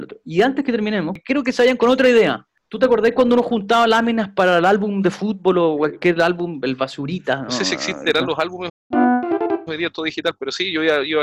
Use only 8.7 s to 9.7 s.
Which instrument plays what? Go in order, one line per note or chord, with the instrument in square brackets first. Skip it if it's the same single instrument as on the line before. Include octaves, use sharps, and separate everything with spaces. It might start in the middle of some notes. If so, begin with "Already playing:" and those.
[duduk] B3 [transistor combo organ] D4 F4
[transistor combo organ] F4
E4 G4
F4 A4
E4 G4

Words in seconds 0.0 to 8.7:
del otro? Y antes que terminemos, quiero que se vayan con otra idea. ¿Tú te acordás cuando uno juntaba láminas para el álbum de fútbol o cualquier álbum, el basurita? No, sé si existirán los álbumes